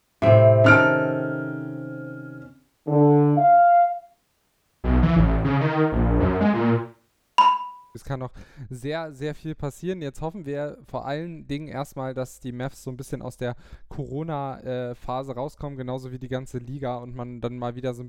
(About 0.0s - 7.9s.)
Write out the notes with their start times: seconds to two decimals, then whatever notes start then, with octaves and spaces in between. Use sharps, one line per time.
0.22 A2 C3 C4
0.64 D#3 C#4 A4 F6 D7
2.88 D3
3.36 F5
4.84 B1
5.03 E3
5.16 A1
5.44 C#3
5.61 D#3
5.92 A#1
6.20 F#2
6.40 G#3
6.53 A#2
7.38 B5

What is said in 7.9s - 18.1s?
Es kann noch sehr, sehr viel passieren. Jetzt hoffen wir vor allen Dingen erstmal, dass die Mavs so ein bisschen aus der Corona-Phase äh, rauskommen, genauso wie die ganze Liga und man dann mal wieder so ein